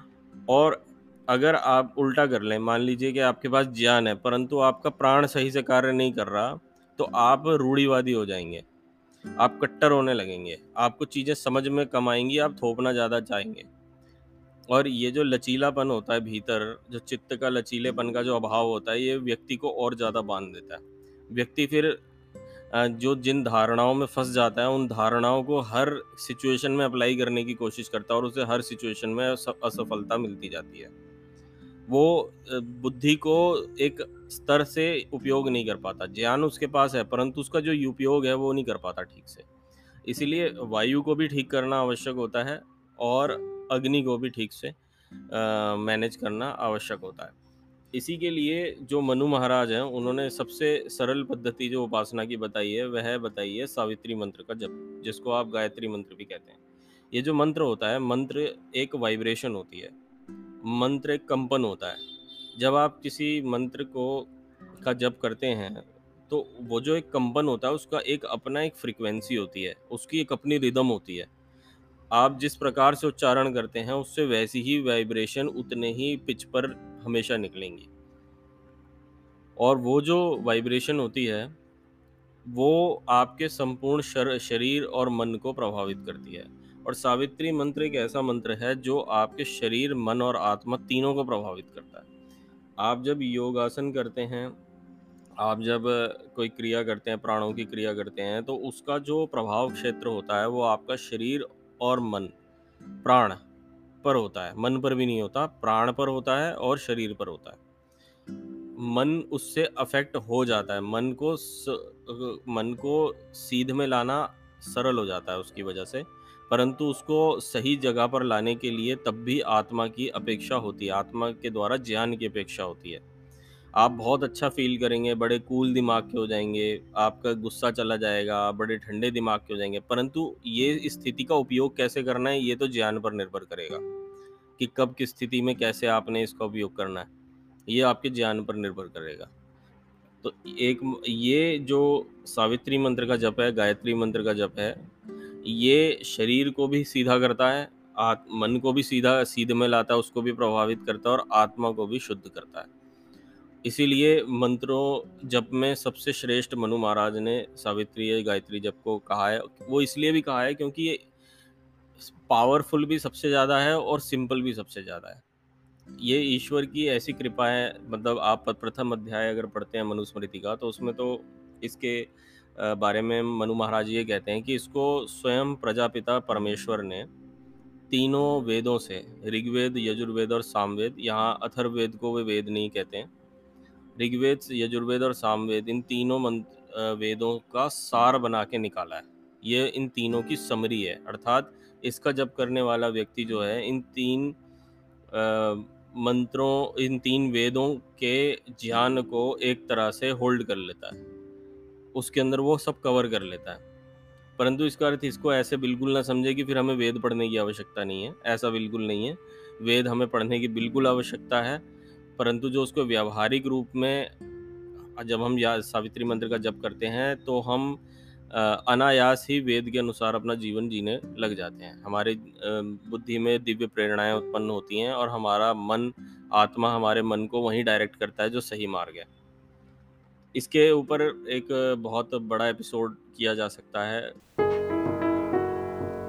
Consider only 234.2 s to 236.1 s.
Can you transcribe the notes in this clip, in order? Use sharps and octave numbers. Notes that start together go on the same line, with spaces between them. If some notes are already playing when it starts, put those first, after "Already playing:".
F#1 G#4
E4
F#1
E4
F#1 F#4
F#1